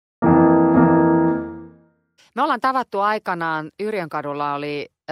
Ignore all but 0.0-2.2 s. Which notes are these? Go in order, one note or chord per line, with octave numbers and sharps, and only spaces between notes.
F2 E3 A#3
F2 E3 A#3